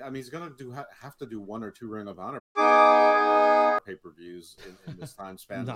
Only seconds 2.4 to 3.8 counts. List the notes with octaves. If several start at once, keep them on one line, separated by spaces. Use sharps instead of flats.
B3 D#4 G#4 D6
B3 D#4 G#4